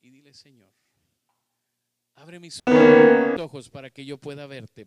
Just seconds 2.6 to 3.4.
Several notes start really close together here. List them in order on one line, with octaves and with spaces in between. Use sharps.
B3 D#3 C#4 A#3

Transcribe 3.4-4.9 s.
ojos para que yo pueda verte,